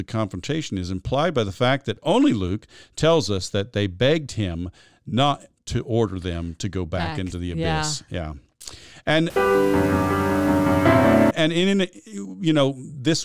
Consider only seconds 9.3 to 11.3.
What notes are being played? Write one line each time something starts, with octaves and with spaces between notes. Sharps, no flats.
G3 G4 B4
D3
F#2
F#2
G3
D3
F#2
F#2
B2 C4 E4
A3 D4